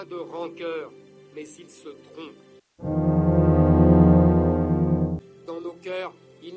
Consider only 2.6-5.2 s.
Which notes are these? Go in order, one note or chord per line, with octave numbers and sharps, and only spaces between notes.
E2 D#3 F3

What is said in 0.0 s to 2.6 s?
de rancœur, mais ils se trompent.